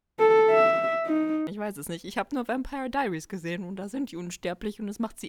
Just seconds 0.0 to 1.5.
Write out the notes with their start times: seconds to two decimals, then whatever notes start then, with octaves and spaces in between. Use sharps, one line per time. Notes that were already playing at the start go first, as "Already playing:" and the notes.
0.19 A4
0.50 E5
1.06 D#4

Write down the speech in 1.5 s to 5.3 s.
Ich weiß es nicht. Ich habe nur Vampire Diaries gesehen und da sind die unsterblich und es macht sie